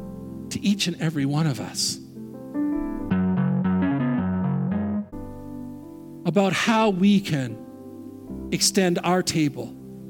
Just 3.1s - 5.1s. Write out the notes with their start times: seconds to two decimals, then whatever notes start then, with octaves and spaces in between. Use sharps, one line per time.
3.11 F#2 F#3
3.37 C#3 F#3
3.64 F#2 F#3
3.82 C#4
3.91 C#3
4.00 B3
4.18 F#2 F#3
4.44 C#3
4.71 F#2 G#3